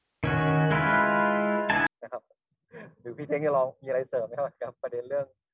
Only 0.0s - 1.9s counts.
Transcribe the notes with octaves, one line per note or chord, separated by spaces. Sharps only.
D#3 C#4 F#4
G#3 E4 F4 B4
B3 D4 E4 G#5 A5